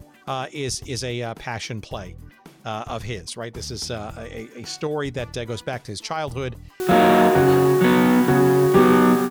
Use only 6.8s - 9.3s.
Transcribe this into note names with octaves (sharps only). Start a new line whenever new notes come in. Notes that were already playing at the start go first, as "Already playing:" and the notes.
Already playing: F#4
F#3 A#3 D#4 F4
C#3 F#4
F#3 B3
C#3 F#4
F#3 B3 G4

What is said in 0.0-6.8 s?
uh, is is a uh, passion play uh, of his. Right, this is a, a, story that goes back to his childhood.